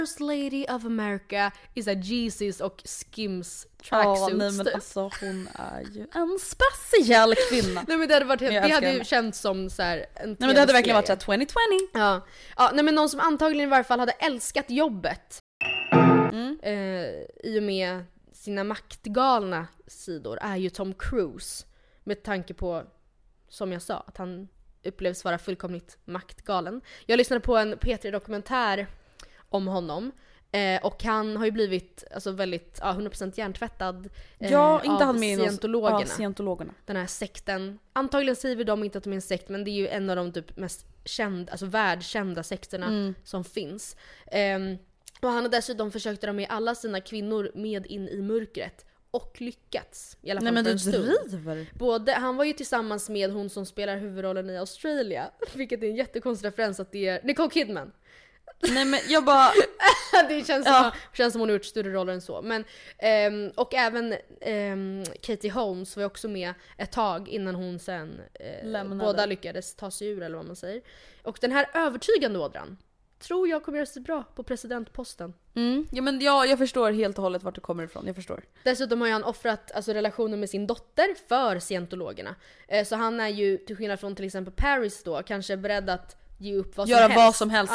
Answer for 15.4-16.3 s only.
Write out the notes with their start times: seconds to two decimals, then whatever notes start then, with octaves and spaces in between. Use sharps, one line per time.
15.61 E7 F7
15.92 F2 C3 F3 A#4 A5 D#6
16.09 A4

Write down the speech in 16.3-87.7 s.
Mm. eh, i och med sina maktgalna sidor är ju Tom Cruise. Med tanke på, som jag sa, att han upplevs vara fullkomligt maktgalen. Jag lyssnade på en P3-dokumentär om honom. Eh, och han har ju blivit alltså, väldigt, ja 100% hjärntvättad eh, Ja, inte av han med scientologerna Ja, scientologerna. den här sekten. Antagligen säger de inte att de är en sekt men det är ju en av de typ mest kända, alltså världskända sekterna Mm. som finns. Ehm, och han har dessutom försökt dra med alla sina kvinnor med in i mörkret. Och lyckats. I alla fall Nej men du driver. Både, han var ju tillsammans med hon som spelar huvudrollen i Australia. Vilket är en jättekonstig referens att det är Nicole Kidman. Nej men jag bara, det känns som, Ja. känns som hon har gjort större roller än så. Men, ehm, och även ehm, Katie Holmes var ju också med ett tag innan hon sen Lämnade. båda lyckades ta sig ur eller vad man säger. Och den här övertygande ådran tror jag kommer göra sig bra på presidentposten. Mm. Ja men jag, jag förstår helt och hållet vart du kommer ifrån, jag förstår. Dessutom har han offrat alltså, relationen med sin dotter för scientologerna. Eh, så han är ju, till skillnad från till exempel Paris då, kanske beredd att ge upp vad som Göra helst. vad som helst